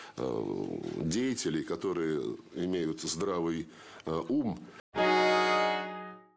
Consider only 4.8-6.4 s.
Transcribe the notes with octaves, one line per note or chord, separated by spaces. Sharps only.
F#3 D4 D#4 F#4 G#4 A#4 D#5